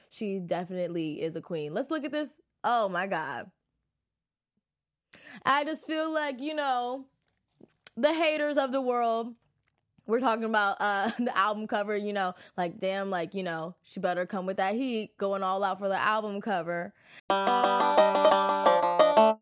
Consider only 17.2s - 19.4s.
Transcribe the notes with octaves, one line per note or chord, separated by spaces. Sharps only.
G3
B3
G3
D4
G3 D#5
D4
D#5
G3 D5
D4
F3 D5
F3
D4 D#5
A3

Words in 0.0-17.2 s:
She definitely is a queen. Let's look at this. Oh my God. I just feel like, you know, the haters of the world. We're talking about uh the album cover, you know, like damn, like, you know, she better come with that heat, going all out for the album cover.